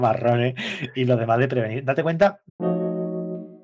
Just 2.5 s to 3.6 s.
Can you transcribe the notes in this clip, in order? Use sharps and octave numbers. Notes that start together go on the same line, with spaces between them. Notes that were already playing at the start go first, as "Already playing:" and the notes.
F3 A3 D#4 F#4 C#5 D#5